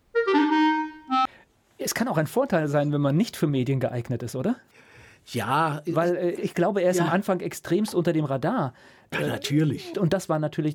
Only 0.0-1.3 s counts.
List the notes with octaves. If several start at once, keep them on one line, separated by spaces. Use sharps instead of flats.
A#4
G4
D4
D#4
D#4
C4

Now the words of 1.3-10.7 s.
Es kann auch ein Vorteil sein, wenn man nicht für Medien geeignet ist, oder? Ja. Weil äh, ich glaube, er ist ja. am Anfang extremst unter dem Radar. Ja, natürlich. Und das war natürlich